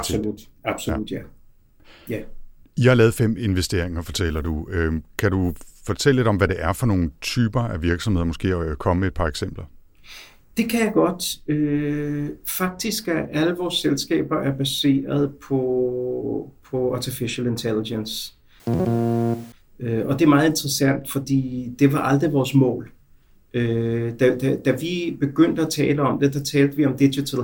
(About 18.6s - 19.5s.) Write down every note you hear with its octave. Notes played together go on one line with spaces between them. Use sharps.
A#2
E2
F#3
A#2